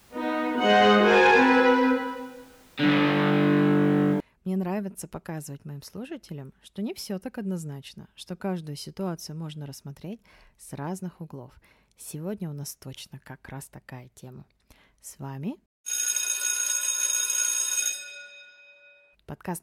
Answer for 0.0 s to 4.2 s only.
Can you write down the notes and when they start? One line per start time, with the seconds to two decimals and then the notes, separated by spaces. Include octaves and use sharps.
0.14 B3 D#4
0.60 G#3 G#4 C5 D#5 F#5
1.03 F#4 A#4 C5 G#5 A5
1.37 C4 B4
2.80 G2 D3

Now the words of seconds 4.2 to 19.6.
Мне нравится показывать моим слушателям, что не все так однозначно, что каждую ситуацию можно рассмотреть с разных углов. Сегодня у нас точно как раз такая тема. С вами подкаст